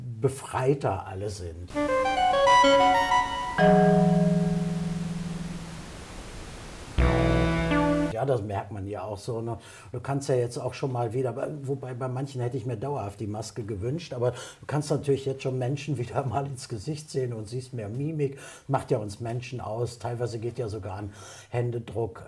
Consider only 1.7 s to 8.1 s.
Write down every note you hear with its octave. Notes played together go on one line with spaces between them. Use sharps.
D4
C5
G5
F#5
C#5
B5
C#4
F#5
A#5
B5
E3 F#3 G#4 D#5
B1 E3
D4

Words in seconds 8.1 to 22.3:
Ja, das merkt man ja auch so. Ne? Du kannst ja jetzt auch schon mal wieder, wobei bei manchen hätte ich mir dauerhaft die Maske gewünscht, aber du kannst natürlich jetzt schon Menschen wieder mal ins Gesicht sehen und siehst mehr Mimik. Macht ja uns Menschen aus. Teilweise geht ja sogar an Händedruck.